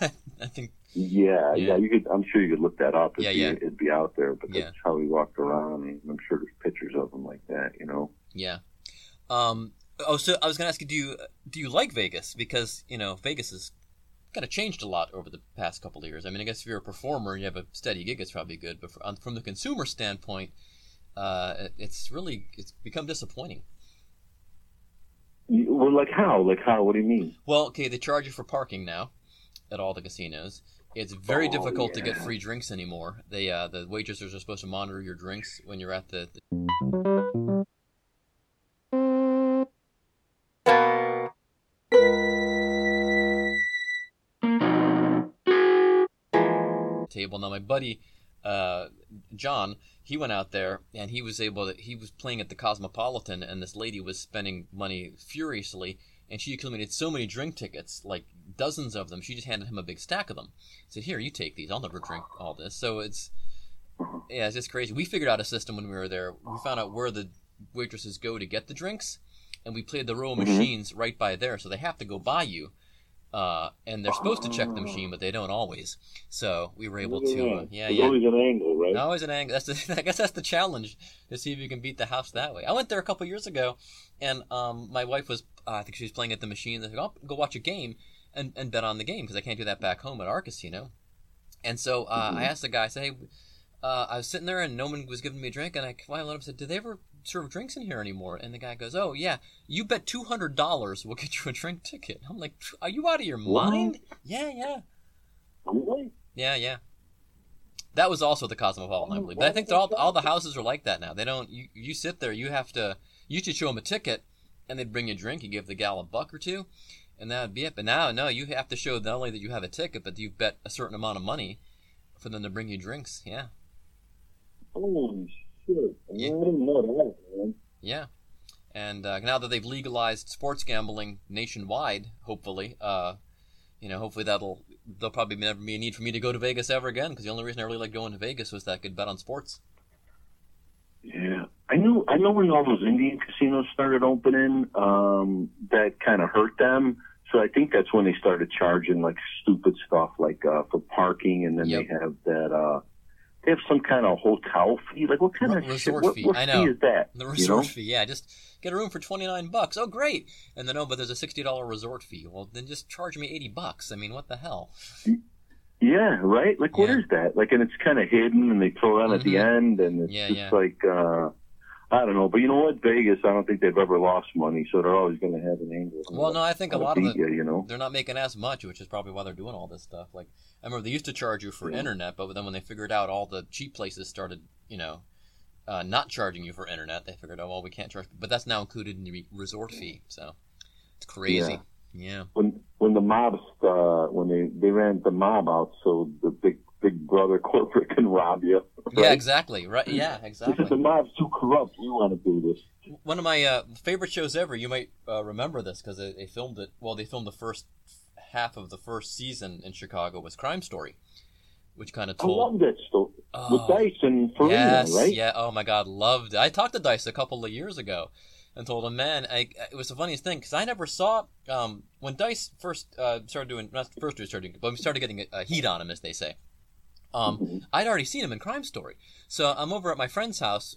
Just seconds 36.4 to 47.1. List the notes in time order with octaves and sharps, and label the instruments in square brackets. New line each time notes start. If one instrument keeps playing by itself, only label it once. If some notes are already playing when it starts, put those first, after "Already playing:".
[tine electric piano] F2
B5
C2
F#3
G3
B4
A#2
G3
[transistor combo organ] C4
[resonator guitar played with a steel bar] B2 A#3 B3
[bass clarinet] C#2 [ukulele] A#4 B4 [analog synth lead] B6
[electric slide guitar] A#3
B2 F3 D#4
F#4 G#4
[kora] E3 F3 G#3 A#3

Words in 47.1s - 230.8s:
table. Now, my buddy uh, John, he went out there and he was able to. He was playing at the Cosmopolitan, and this lady was spending money furiously, and she accumulated so many drink tickets, like dozens of them. She just handed him a big stack of them. Said, "Here, you take these. I'll never drink all this." So it's yeah, it's just crazy. We figured out a system when we were there. We found out where the waitresses go to get the drinks, and we played the row of Mhm. machines right by there, so they have to go by you. Uh, and they're supposed to check the machine, but they don't always. So we were able to, uh, yeah, There's yeah. always an angle, right? Always an angle. That's the, I guess that's the challenge to see if you can beat the house that way. I went there a couple years ago, and um, my wife was, uh, I think she was playing at the machine. I said, "I'll go watch a game and, and bet on the game because I can't do that back home at our casino." And so uh, I asked the guy, I said, "Hey, uh, I was sitting there and no one was giving me a drink, and I finally let him said, "Do they ever serve drinks in here anymore?" And the guy goes, "Oh yeah, you bet two hundred dollars, we'll get you a drink ticket." I'm like, "Are you out of your What? mind?" Yeah, yeah. Really? Yeah, yeah. That was also the Cosmopolitan, I believe. But I think that all all the houses are like that now. They don't. You you sit there. You have to. You should show them a ticket, and they'd bring you a drink. You give the gal a buck or two, and that would be it. But now, no, you have to show not only that you have a ticket, but you've bet a certain amount of money for them to bring you drinks. Yeah, Holy I Yeah. didn't know that, man. yeah. And uh, now that they've legalized sports gambling nationwide, hopefully, uh, you know, hopefully that'll there'll probably never be a need for me to go to Vegas ever again. Because the only reason I really liked going to Vegas was that I could bet on sports. Yeah. I knew I know when all those Indian casinos started opening, um, that kind of hurt them. So I think that's when they started charging like stupid stuff like uh for parking and then Yep. they have that uh they have some kind of hotel fee. Like what kind Re- of resort what, fee. what I know. fee is that? The you resort know? fee, yeah, just get a room for twenty nine bucks. Oh, great! And then oh, but there's a sixty dollar resort fee. Well, then just charge me eighty bucks. I mean, what the hell? Yeah, right? Like what Yeah. is that? Like and it's kinda hidden and they throw it on at the end and it's Yeah, just yeah. like uh I don't know, but you know what? Vegas, I don't think they've ever lost money, so they're always going to have an angle. Well, no, I think a lot of the you, you know. they're not making as much, which is probably why they're doing all this stuff. Like I remember they used to charge you for Yeah. internet, but then when they figured out all the cheap places started, you know, uh, not charging you for internet, they figured, oh well, we can't charge. But that's now included in the resort fee, so it's crazy. Yeah. when when the mobs uh when they they ran the mob out so the big big brother corporate can rob you. Yeah, exactly. Right. Yeah, exactly. the mob's too corrupt. We want to do this. One of my uh, favorite shows ever. You might uh, remember this because they, they filmed it. Well, they filmed the first half of the first season in Chicago was Crime Story, which kind of I told. love that story Oh. with Dice and Farina, yes, right? yeah. Oh my God, loved. it. I talked to Dice a couple of years ago, and told him, man, I, it was the funniest thing because I never saw um, when Dice first uh, started doing not first started doing, but we started getting a, a heat on him, as they say. Um, I'd already seen him in Crime Story, so I'm over at my friend's house